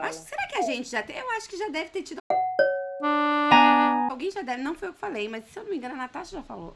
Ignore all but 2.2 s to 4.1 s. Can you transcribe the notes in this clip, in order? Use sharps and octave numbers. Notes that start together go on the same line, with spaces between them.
F#5
C#5
D4
B3 G#5 A#5